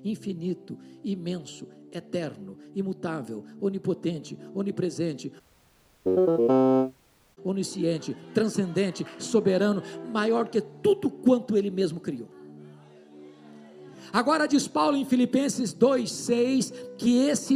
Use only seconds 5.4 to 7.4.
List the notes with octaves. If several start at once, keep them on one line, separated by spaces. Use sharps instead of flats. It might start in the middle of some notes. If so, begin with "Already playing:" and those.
F#2
F#3
E3
A#2
C3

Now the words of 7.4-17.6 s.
onisciente, transcendente, soberano, maior que tudo quanto ele mesmo criou. Agora diz Paulo em Filipenses 2,6 que esse